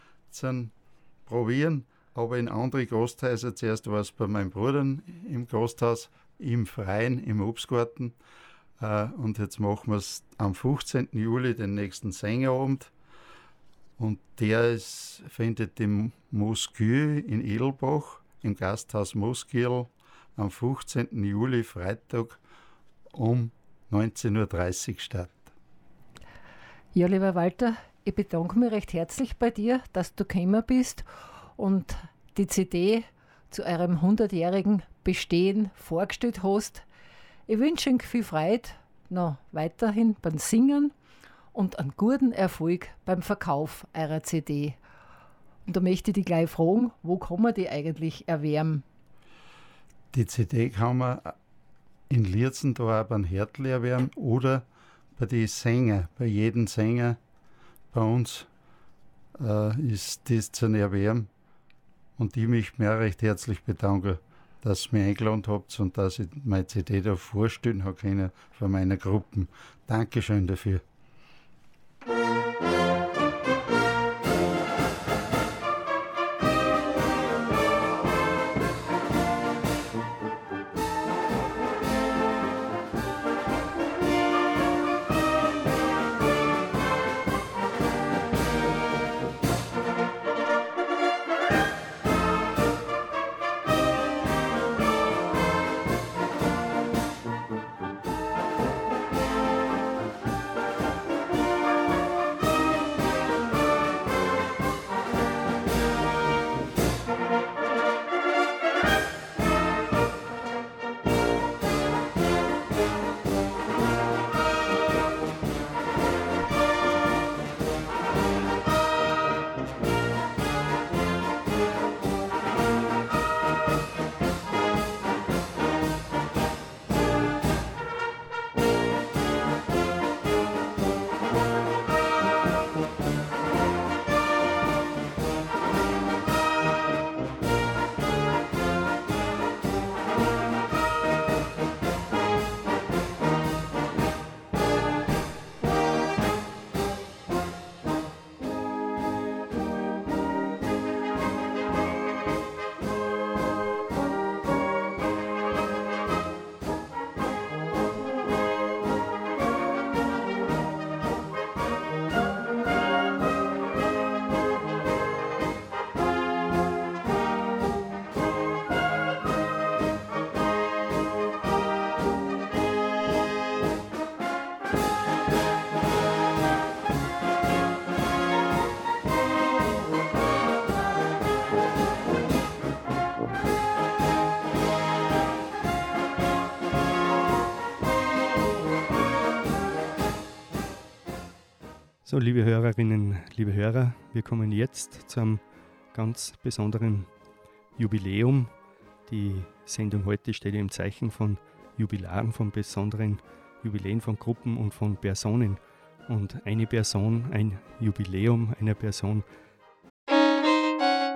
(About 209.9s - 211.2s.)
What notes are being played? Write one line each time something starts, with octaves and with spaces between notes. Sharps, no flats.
C#4 D#4
D#4 C5
C#4 F#5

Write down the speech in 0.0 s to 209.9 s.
zu probieren aber in andere Gasthäuser. Zuerst war es bei meinem Bruder im Gasthaus, im Freien, im Obstgarten. Äh, und jetzt machen wir es am 15. Juli, den nächsten Sängerabend. Und der ist, findet im Moskü in Edelbach, im Gasthaus Moskil, am 15. Juli, Freitag um 19.30 Uhr statt. Ja, lieber Walter, ich bedanke mich recht herzlich bei dir, dass du gekommen bist und die CD zu eurem 100-jährigen Bestehen vorgestellt hast. Ich wünsche Ihnen viel Freude noch weiterhin beim Singen und einen guten Erfolg beim Verkauf eurer CD. Und da möchte ich dich gleich fragen, wo kann man die eigentlich erwärmen? Die CD kann man in Lierzendorf beim Hertel erwärmen oder bei den Sängern, bei jedem Sänger bei uns äh, ist das zu erwärmen. Und ich mich mir recht herzlich bedanke, dass ihr mich eingeladen habt und dass ich meine CD da vorstellen habe von meiner Gruppen. Dankeschön dafür. So, liebe Hörerinnen, liebe Hörer, wir kommen jetzt zu einem ganz besonderen Jubiläum. Die Sendung heute steht im Zeichen von Jubilaren, von besonderen Jubiläen von Gruppen und von Personen. Und eine Person, ein Jubiläum einer Person,